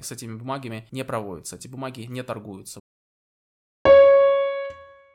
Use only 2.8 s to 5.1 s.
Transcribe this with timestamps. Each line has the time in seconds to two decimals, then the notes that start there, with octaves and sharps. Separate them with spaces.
3.85 C#5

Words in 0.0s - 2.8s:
с этими бумагами не проводятся, эти бумаги не торгуются.